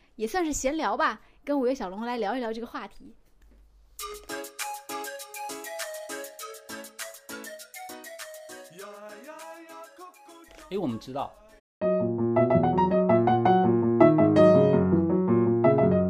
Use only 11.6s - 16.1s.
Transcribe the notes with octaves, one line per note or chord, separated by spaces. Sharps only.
F#3 D#5
A#2
A#2
B2 E5
E5
E2
F#5
F#3 A#5
F#3 D#5
A#2 E5
A#2 F#5
F#3 F#5
A#2
A#2
D#3 E5
G#2 E5
F#3 D#5
C#3
F#2
E3
F#3
A#2
A#2
C#3 E5
E5
F#2
D#5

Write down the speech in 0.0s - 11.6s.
也算是闲聊吧，跟五月小龙来聊一聊这个话题。哎，我们知道，